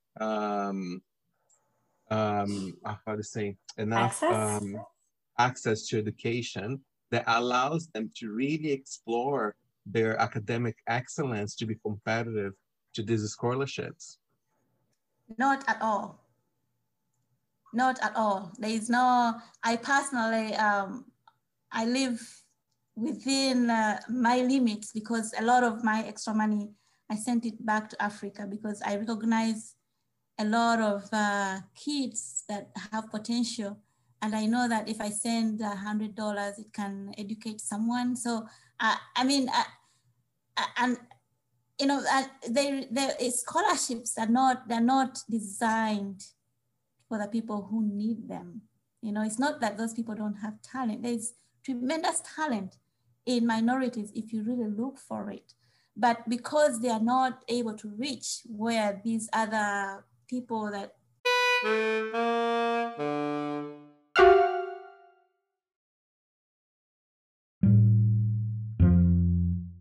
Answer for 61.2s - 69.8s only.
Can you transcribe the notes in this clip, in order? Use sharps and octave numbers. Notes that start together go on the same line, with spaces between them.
B4
A3
A#3
D3
F#4 G4 F5 F#5 F6
A2 G3
F2 F3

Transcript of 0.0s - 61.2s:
um, um, uh, how to say enough access? Um, access to education that allows them to really explore their academic excellence to be competitive to these scholarships? Not at all. Not at all. There is no, I personally, um, I live within uh, my limits because a lot of my extra money, I sent it back to Africa because I recognize a lot of uh, kids that have potential. And I know that if I send a hundred dollars, it can educate someone. So, uh, I mean, uh, uh, and you know, uh, they, scholarships are not, they're not designed for the people who need them. You know, it's not that those people don't have talent. There's tremendous talent in minorities if you really look for it. But because they are not able to reach where these other people that,